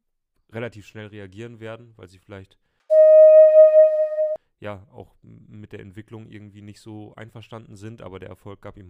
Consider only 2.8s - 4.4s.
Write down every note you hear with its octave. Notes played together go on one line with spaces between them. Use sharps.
D#5